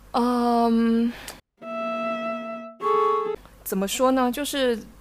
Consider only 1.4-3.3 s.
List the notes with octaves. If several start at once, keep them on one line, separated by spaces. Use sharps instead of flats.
A#3 E5
G#4 A4 C#6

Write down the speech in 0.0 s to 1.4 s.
嗯，